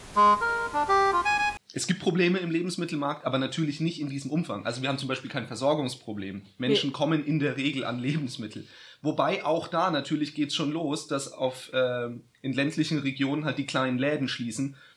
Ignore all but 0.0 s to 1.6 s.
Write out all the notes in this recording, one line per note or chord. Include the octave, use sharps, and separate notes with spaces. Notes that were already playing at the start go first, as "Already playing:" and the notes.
G#3
A#4
D4
G4
F4
G#5
G#5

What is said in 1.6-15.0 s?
es gibt Probleme im Lebensmittelmarkt, aber natürlich nicht in diesem Umfang. Also wir haben zum Beispiel kein Versorgungsproblem. Menschen kommen in der Regel an Lebensmittel. Wobei auch da natürlich geht's schon los, dass auf ähm, in ländlichen Regionen halt die kleinen Läden schließen